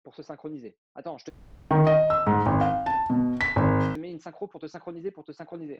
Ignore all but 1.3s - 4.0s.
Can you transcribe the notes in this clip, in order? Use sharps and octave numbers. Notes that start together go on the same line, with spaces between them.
D#3
D#5
E6
G#2
G#1
F5
A5
B2
B6
G#1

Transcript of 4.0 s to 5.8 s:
mets une synchro pour te synchroniser, pour te synchroniser.